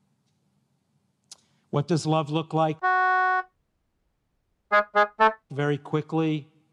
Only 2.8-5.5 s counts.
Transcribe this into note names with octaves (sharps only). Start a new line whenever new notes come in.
F#4
G#3 G#4
G#3 G#4
A3 A4